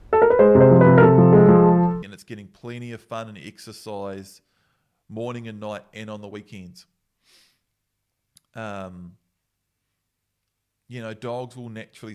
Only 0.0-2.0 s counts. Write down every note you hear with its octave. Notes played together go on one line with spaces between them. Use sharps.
A4
A#4
B4
G#3 C5
C3
C5
F3
B4
C3
A#4
C3 A4
F3
G#3
F3